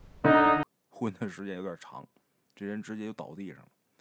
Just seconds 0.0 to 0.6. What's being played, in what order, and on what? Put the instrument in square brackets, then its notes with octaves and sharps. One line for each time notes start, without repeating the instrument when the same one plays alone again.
[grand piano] D3 [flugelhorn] D#4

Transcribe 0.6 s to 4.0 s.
昏的时间有点长，这人直接就倒地上了，